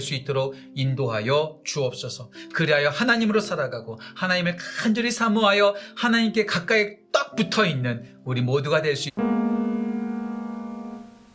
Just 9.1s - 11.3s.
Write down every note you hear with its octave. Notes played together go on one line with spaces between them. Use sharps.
G#3 A#3 B3